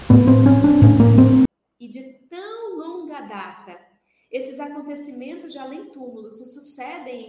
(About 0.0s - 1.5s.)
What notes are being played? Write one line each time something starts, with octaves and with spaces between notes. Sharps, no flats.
A2 B3
C4
C#4
D4
A2 C#4
A#3
C4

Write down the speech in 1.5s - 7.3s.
E de tão longa data Esses acontecimentos de além-túmulo se sucedem